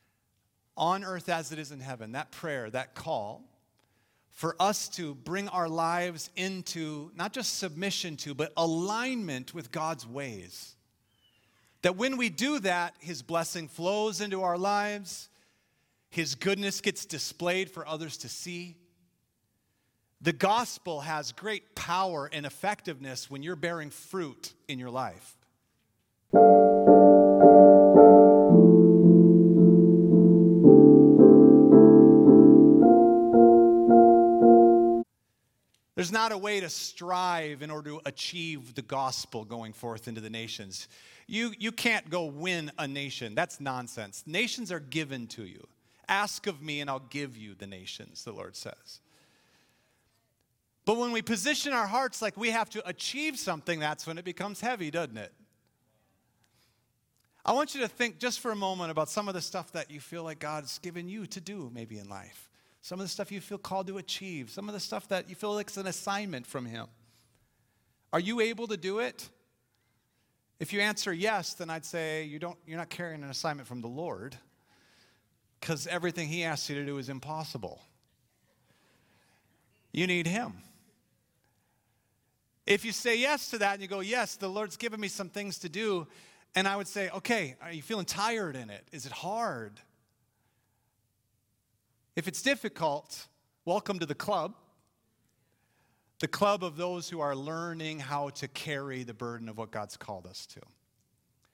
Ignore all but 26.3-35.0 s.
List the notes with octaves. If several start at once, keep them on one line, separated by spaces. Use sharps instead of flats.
G3 D4 A4 D5 F5
G3 D4 A4 D5 F5
G3 D4 A4 D5 F5
G3 D4 A4 D5 F5
F3 A3 E4
F3 A3 E4
F3 A3 E4
F3 A3 E4
D3 A3 C4 E4 G4
D3 A3 C4 E4 G4
D3 A3 C4 E4 G4
D3 A3 C4 E4 G4
A#3 F4 A#4 F5
A#3 F4 A#4 F5
A#3 F4 A#4 F5
A#3 F4 A#4 F5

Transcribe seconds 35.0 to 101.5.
There's not a way to strive in order to achieve the gospel going forth into the nations. You, you can't go win a nation. That's nonsense. Nations are given to you. Ask of me, and I'll give you the nations, the Lord says. But when we position our hearts like we have to achieve something, that's when it becomes heavy, doesn't it? I want you to think just for a moment about some of the stuff that you feel like God's given you to do, maybe in life some of the stuff you feel called to achieve, some of the stuff that you feel like it's an assignment from Him. Are you able to do it? If you answer yes, then I'd say you don't, you're not carrying an assignment from the Lord because everything He asks you to do is impossible. You need Him. If you say yes to that and you go, Yes, the Lord's given me some things to do, and I would say, Okay, are you feeling tired in it? Is it hard? If it's difficult, welcome to the club. The club of those who are learning how to carry the burden of what God's called us to.